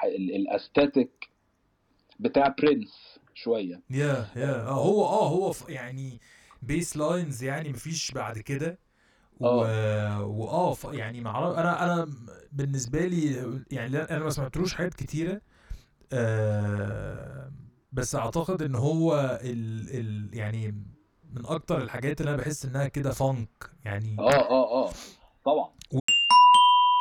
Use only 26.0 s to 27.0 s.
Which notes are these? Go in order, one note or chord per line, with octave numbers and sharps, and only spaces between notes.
F7
B5
G7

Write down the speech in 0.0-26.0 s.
ال- ال aesthetic بتاع برنس شوية. yeah yeah آه، هو آه هو يعني bass lines يعني مفيش بعد كده. واه ف- يعني معرف أنا أنا بالنسبة لي يعني أنا ما سمعتلوش حاجات كتيرة. آه بس أعتقد إن هو ال ال يعني من أكتر الحاجات اللي أنا بحس إنها كده funk يعني آه آه آه. طبعا.